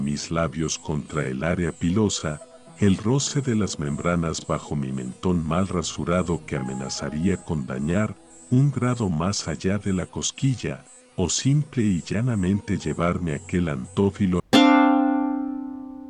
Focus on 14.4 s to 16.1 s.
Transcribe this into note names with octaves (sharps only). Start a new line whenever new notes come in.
C4 D4 F5